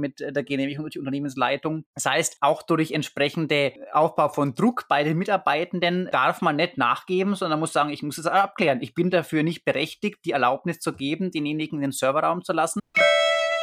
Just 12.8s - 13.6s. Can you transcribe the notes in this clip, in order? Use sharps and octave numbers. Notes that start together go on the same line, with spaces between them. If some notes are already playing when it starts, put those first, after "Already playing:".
D5 E5 C#7